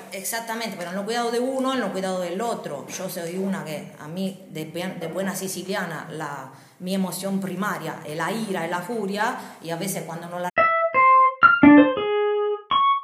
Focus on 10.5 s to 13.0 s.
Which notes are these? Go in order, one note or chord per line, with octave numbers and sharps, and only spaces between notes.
E5
C5
F6
D4
C5
G#4
C#6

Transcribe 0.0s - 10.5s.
Exactamente, pero en no cuidado de uno, en no cuidado del otro. Yo soy una que a mí, de, de buena siciliana, la, mi emoción primaria es la ira y la furia, y a veces cuando no la